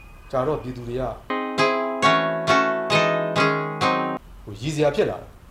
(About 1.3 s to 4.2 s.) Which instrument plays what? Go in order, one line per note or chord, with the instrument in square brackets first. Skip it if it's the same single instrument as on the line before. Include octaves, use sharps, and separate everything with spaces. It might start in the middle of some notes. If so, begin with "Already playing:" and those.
Already playing: [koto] C4 D#4 G#4 D#5
C4 E4 G#4
E3 A3 C#4 F#4 C#5
E3 A3 C#4 F#4 A4
E3 G#3 D#4 A4 D#5
D#3 G#3 C#4 G#4
F#3 C4 D#4